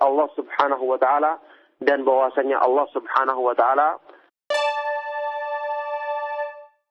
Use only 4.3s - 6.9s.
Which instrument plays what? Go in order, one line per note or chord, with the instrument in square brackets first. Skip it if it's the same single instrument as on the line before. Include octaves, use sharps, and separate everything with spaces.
[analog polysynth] D5 A5